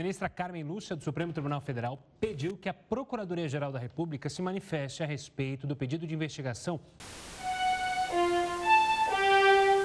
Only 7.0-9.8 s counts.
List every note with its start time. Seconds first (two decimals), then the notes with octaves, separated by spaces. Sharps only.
7.42 F#5
8.13 F4
8.64 A5
9.10 G4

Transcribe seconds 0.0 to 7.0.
ministra Carmen Lúcia, do Supremo Tribunal Federal, pediu que a Procuradoria-Geral da República se manifeste a respeito do pedido de investigação